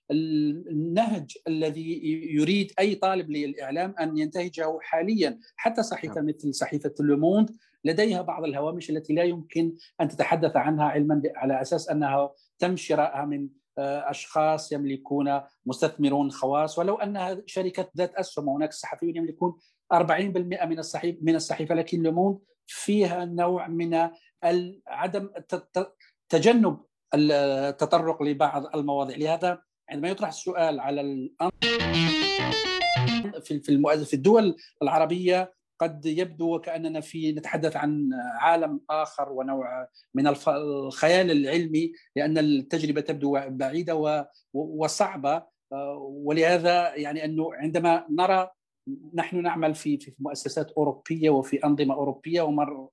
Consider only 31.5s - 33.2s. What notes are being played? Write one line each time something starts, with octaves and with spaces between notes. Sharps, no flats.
A#3
E2
E3
D#4
G4
B1
A4
F#4
F5
B2
A#3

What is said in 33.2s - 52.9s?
في في الدول العربية قد يبدو وكأننا في نتحدث عن عالم آخر ونوع من الخيال العلمي لأن التجربة تبدو بعيدة وصعبة. ولهذا يعني أنه عندما نرى نحن نعمل في في مؤسسات أوروبية وفي أنظمة أوروبية ومر